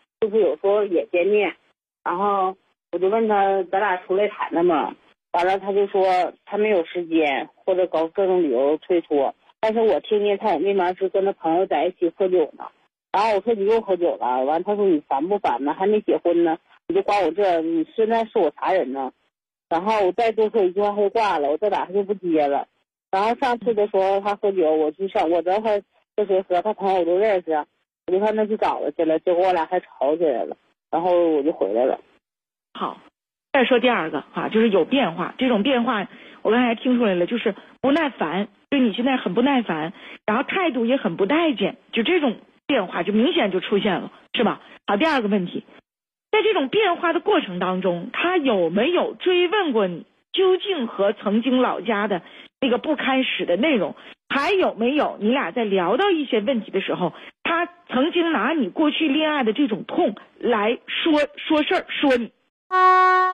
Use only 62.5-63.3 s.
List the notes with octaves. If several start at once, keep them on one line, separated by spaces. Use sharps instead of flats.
F#4